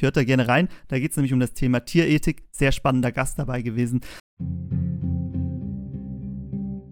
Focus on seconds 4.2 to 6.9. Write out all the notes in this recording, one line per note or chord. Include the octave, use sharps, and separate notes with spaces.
F2 C#3 F3 C4
F2 C#3 F3 C4
F2 C#3 F3 C4
F2 C#3 F3 C4
C#2 C3 G3
C#2 C3 G3
C#2 C3 G3
C#2 C3 G3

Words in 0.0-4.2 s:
Hört da gerne rein. Da geht es nämlich um das Thema Tierethik. Sehr spannender Gast dabei gewesen.